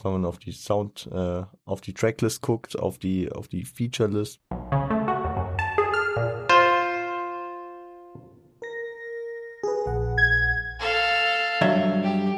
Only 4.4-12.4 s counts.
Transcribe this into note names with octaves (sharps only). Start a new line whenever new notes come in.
B1
C#3
A3
F#4
D#2
F#2
A5
G#4
F6
A#2
F4 C5
A#4 A#6
G#4 B4
A#1 F#5
G#6
A4 F5
G2 F#3 E5
G4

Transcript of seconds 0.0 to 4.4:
wenn man auf die Sound, äh, auf die Tracklist guckt, auf die, auf die Feature-List,